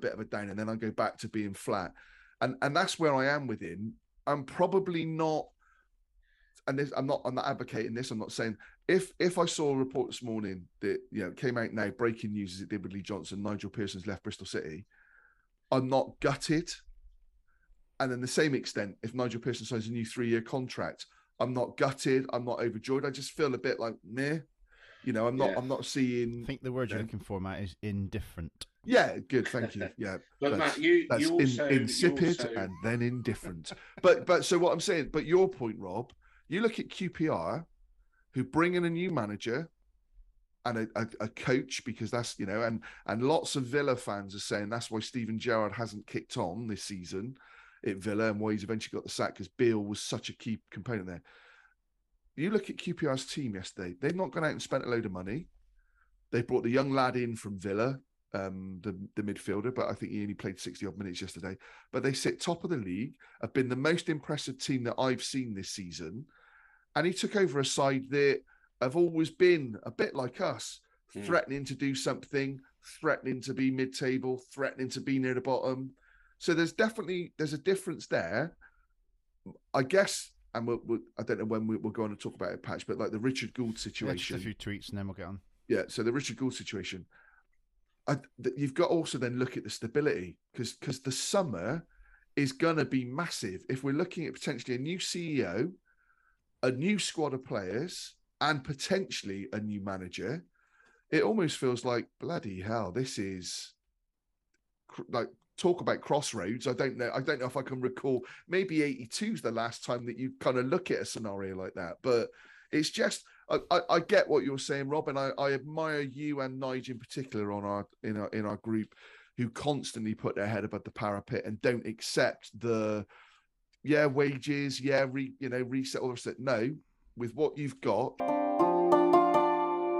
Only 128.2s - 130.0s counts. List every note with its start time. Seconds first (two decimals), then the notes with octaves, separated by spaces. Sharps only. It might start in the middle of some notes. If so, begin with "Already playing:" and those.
Already playing: G3 C4 G4 C5 D5 F5
128.28 D4
128.59 F3 F4
128.92 D4 D5
129.13 F4 F5
129.34 D4 D5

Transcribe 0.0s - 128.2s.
bit of a down, and then I go back to being flat, and and that's where I am with him. I'm probably not. And this, I'm not. I'm not advocating this. I'm not saying if if I saw a report this morning that you know came out now, breaking news as it did with Lee Johnson, Nigel Pearson's left Bristol City. I'm not gutted. And then the same extent, if Nigel Pearson signs a new three-year contract, I'm not gutted. I'm not overjoyed. I just feel a bit like meh. You know, I'm not. Yeah. I'm not seeing. I think the word you're looking for, Matt, is indifferent. Yeah, good. Thank you. Yeah, But that's- Matt, you that's you also in, you insipid also- and then indifferent. but but so what I'm saying, but your point, Rob, you look at QPR, who bring in a new manager and a, a, a coach because that's you know, and and lots of Villa fans are saying that's why Steven Gerrard hasn't kicked on this season at Villa and why he's eventually got the sack because Beale was such a key component there. You look at QPR's team yesterday; they've not gone out and spent a load of money. They brought the young lad in from Villa, um, the the midfielder, but I think he only played sixty odd minutes yesterday. But they sit top of the league, have been the most impressive team that I've seen this season, and he took over a side that have always been a bit like us, Hmm. threatening to do something, threatening to be mid-table, threatening to be near the bottom. So there's definitely there's a difference there. I guess, and we'll, we'll, I don't know when we, we're going to talk about it, Patch, but like the Richard Gould Yeah, just situation. a few tweets and then we'll get on. Yeah, so the Richard Gould situation, I, you've got also then look at the stability because because the summer is going to be massive. If we're looking at potentially a new CEO, a new squad of players, and potentially a new manager, it almost feels like bloody hell. This is cr- like talk about crossroads. I don't know. I don't know if I can recall. Maybe 82 is the last time that you kind of look at a scenario like that, but it's just I, I, I get what you're saying, Rob, and I, I admire you and Nige in particular on our in our in our group who constantly put their head above the parapet and don't accept the yeah wages, yeah re, you know reset all of that. No, with what you've got,